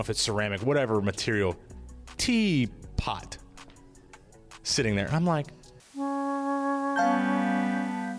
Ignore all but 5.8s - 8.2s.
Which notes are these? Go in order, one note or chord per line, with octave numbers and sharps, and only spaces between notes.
C#4
G3 B3 F5 A5 G6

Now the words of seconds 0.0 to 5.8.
know if it's ceramic, whatever material, teapot sitting there. I'm like,